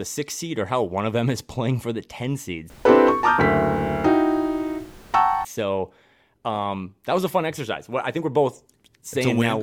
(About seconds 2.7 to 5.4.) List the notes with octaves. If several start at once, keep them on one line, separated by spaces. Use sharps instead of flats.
C4 D4 E4 G4 A4 B4
C#6
A5 A#5 D6 D#6 F6 G6
F#1 D2 B6
D#4 E4 F#4 G5
F#5 G5 A5 A#5 C#6 E6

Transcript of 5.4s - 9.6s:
So um, that was a fun exercise. I think we're both saying now.